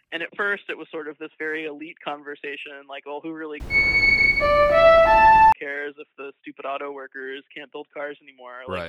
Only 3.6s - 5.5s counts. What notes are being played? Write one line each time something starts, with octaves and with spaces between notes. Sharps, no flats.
C#7
D5
E5
A5